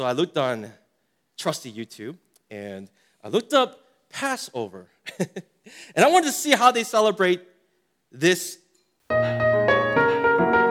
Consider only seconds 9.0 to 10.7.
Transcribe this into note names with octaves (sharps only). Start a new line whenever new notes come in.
A#2 D#5
D#5
G#3 D#4
C#5
C#3 A#4
A#4
F#3 A#3 E4
A#4